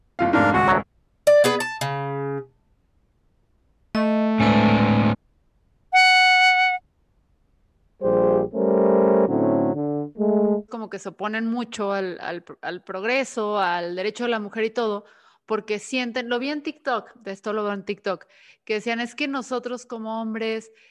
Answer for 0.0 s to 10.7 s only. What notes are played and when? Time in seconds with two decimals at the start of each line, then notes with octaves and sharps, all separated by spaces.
0.19 F#1 F4 F5
0.33 F1 G#2 D4 A#4 F5
0.54 D#1 C#2 G#3 F#4 F#5
0.68 D2 F#3
1.27 D5
1.44 B3 G#4 B4
1.60 A5
1.81 C#3
3.95 A3 D#5
4.40 A2 G#3 C4 D4 B4
5.93 F#5
8.02 A#1 G3 G4 G#4 C5
8.54 G3 A3 C#4 A#4 C5
9.28 A2 D3 F#3 C4 C#4
9.75 D3
10.18 G#3 A3